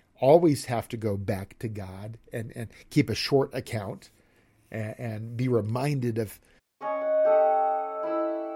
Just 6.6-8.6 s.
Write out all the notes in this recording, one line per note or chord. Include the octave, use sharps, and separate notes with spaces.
C#4 D#5 C#6
F#5
G4 A4 D#5 F#5
E4 B5 E6